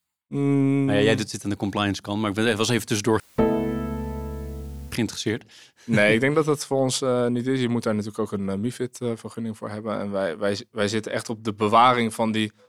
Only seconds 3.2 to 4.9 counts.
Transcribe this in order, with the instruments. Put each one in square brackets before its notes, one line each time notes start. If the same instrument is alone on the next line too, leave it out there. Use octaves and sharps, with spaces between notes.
[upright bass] C#2 [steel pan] A3 [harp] B3 [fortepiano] E4 A4 D#5